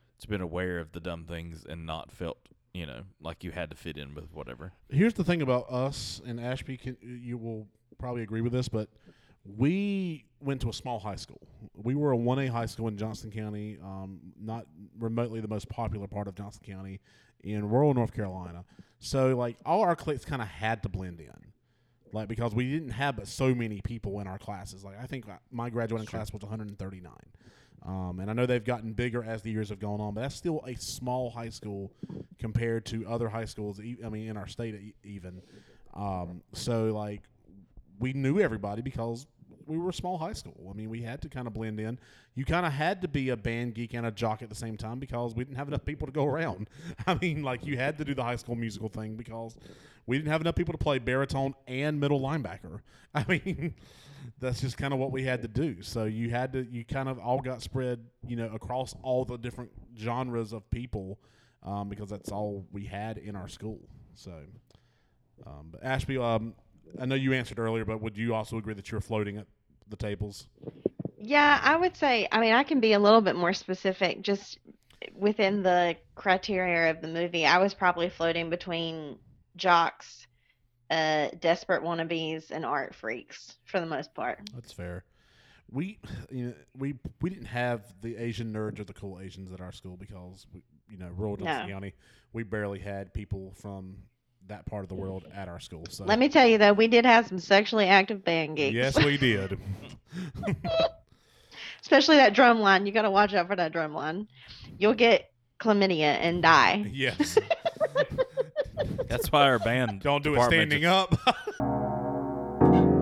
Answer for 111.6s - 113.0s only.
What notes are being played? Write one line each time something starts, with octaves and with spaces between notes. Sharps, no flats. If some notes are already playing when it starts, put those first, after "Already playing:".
Already playing: C#2 B2
E2 C#3 F#3 A#3 D#4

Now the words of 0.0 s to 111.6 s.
To been aware of the dumb things and not felt you know like you had to fit in with whatever. Here's the thing about us and Ashby. Can, you will probably agree with this, but we went to a small high school. We were a one A high school in Johnston County, um, not remotely the most popular part of Johnston County in rural North Carolina. So like all our cliques kind of had to blend in. Like because we didn't have but so many people in our classes. Like I think my graduating class was 139. Um, and I know they've gotten bigger as the years have gone on, but that's still a small high school compared to other high schools. I mean, in our state even. Um, so like, we knew everybody because we were a small high school. I mean, we had to kind of blend in. You kind of had to be a band geek and a jock at the same time because we didn't have enough people to go around. I mean, like you had to do the high school musical thing because we didn't have enough people to play baritone and middle linebacker. I mean, that's just kind of what we had to do. So you had to, you kind of all got spread, you know, across all the different genres of people um, because that's all we had in our school. So, um, but Ashby, um, I know you answered earlier, but would you also agree that you're floating at the tables? Yeah, I would say, I mean, I can be a little bit more specific just within the criteria of the movie. I was probably floating between jocks, uh, desperate wannabes, and art freaks for the most part. That's fair. We, you know, we we didn't have the Asian nerds or the cool Asians at our school because we, you know, rural Dulce No. County, we barely had people from that part of the world at our school. So Let me tell you though, we did have some sexually active band geeks. yes, we did. Especially that drum line. You got to watch out for that drum line. You'll get chlamydia and die. yes, That's why our band don't do it standing just- up.